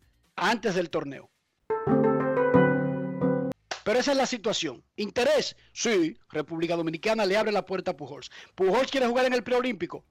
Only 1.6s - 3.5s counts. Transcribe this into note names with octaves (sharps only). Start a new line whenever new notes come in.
A4
D3 A3 C4 G4
A4
C5
B4
D3 F#3 C4 B4
D3 F#3 C4 B4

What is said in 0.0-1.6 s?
antes del torneo.